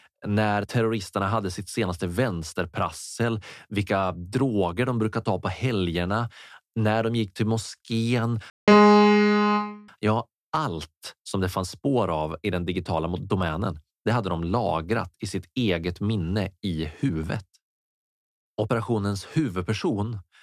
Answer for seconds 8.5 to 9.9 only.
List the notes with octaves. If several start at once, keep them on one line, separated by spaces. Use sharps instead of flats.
G#3